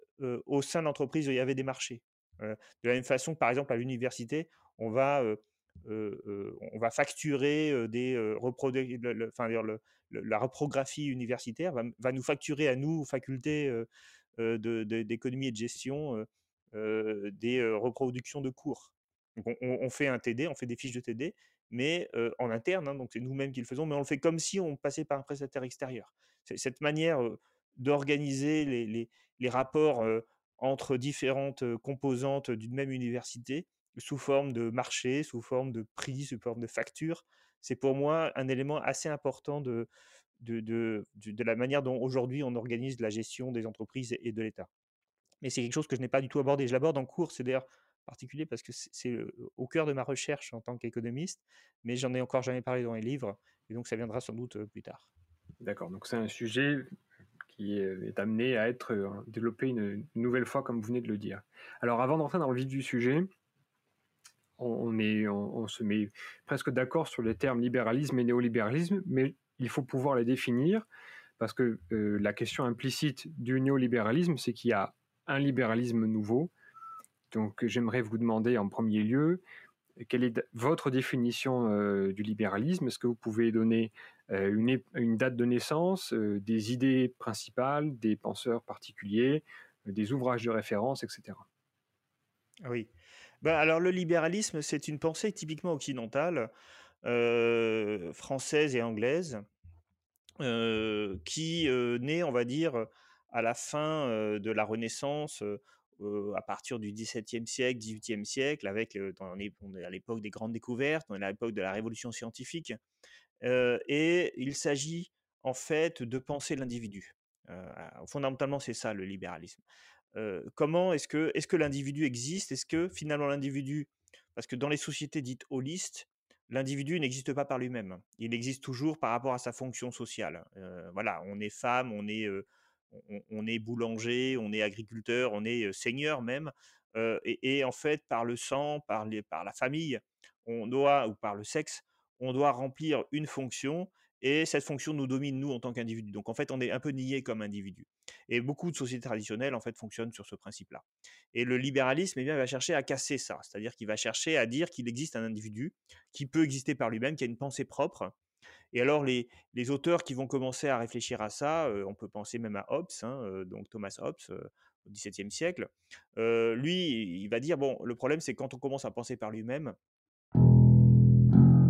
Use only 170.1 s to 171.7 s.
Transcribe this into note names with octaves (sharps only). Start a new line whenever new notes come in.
E1
F1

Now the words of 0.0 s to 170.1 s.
euh, au sein de l'entreprise il y avait des marchés. Euh, de la même façon, par exemple, à l'université, on va on va facturer des la reprographie universitaire va, nous facturer à nous, facultés d'économie et de gestion, des reproductions de cours. On, fait un TD, on fait des fiches de TD, mais en interne, hein, donc c'est nous-mêmes qui le faisons, mais on le fait comme si on passait par un prestataire extérieur. Cette manière d'organiser les, rapports entre différentes composantes d'une même université sous forme de marché, sous forme de prix, sous forme de facture, c'est pour moi un élément assez important de, de, de, la manière dont aujourd'hui on organise la gestion des entreprises et de l'État. Mais c'est quelque chose que je n'ai pas du tout abordé. Je l'aborde en cours, c'est d'ailleurs particulier parce que c'est au cœur de ma recherche en tant qu'économiste, mais j'en ai encore jamais parlé dans les livres, et donc ça viendra sans doute plus tard. D'accord, donc c'est un sujet qui est amené à être développé une, nouvelle fois, comme vous venez de le dire. Alors avant d'entrer dans le vif du sujet, on, est, on, se met presque d'accord sur les termes libéralisme et néolibéralisme, mais il faut pouvoir les définir parce que la question implicite du néolibéralisme, c'est qu'il y a un libéralisme nouveau donc j'aimerais vous demander en premier lieu, quelle est votre définition euh, du libéralisme? Est-ce que vous pouvez donner euh, une, date de naissance, euh, des idées principales, des penseurs particuliers, des ouvrages de référence, etc. Oui. Ben, alors le libéralisme, c'est une pensée typiquement occidentale, française et anglaise, qui naît, on va dire, à la fin de la Renaissance à partir du XVIIe siècle, XVIIIe siècle, avec on, est, à l'époque des grandes découvertes, on est à l'époque de la révolution scientifique, et il s'agit en fait de penser l'individu. fondamentalement, c'est ça le libéralisme. comment est-ce que, est-ce que l'individu existe? Est-ce que finalement l'individu, parce que dans les sociétés dites holistes, l'individu n'existe pas par lui-même. Il existe toujours par rapport à sa fonction sociale. voilà, on est femme, on est on, est boulanger, on est agriculteur, on est seigneur même. Et, en fait, par le sang, par, par la famille, on doit, ou par le sexe, on doit remplir une fonction et cette fonction nous domine, nous, en tant qu'individu. Donc, en fait, on est un peu nié comme individu. Et beaucoup de sociétés traditionnelles, en fait, fonctionnent sur ce principe-là. Et le libéralisme, eh bien, va chercher à casser ça. C'est-à-dire qu'il va chercher à dire qu'il existe un individu qui peut exister par lui-même, qui a une pensée propre, et alors, les, auteurs qui vont commencer à réfléchir à ça, on peut penser même à Hobbes, hein, donc Thomas Hobbes, au XVIIe siècle. lui, il va dire bon, le problème, c'est quand on commence à penser par lui-même,